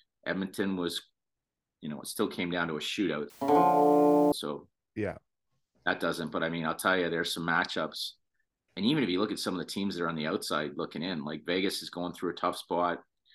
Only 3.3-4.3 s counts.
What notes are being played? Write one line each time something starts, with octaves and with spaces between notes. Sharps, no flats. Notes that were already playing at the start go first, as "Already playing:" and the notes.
C#3
D3
F3